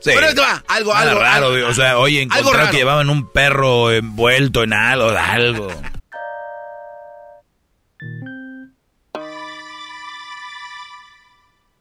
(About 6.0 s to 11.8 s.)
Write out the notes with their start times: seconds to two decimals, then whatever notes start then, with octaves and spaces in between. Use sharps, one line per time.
6.12 D5 D#5 F5 A#5 G6 A6
8.00 A#2 D#3 A6
8.22 C4 G6
9.15 D#3 B5 D6 A6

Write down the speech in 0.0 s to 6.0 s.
Sí. Pero ahí te va, algo, Nada algo. raro, algo-. O sea, algo encontrar que llevaban un perro envuelto en algo, algo.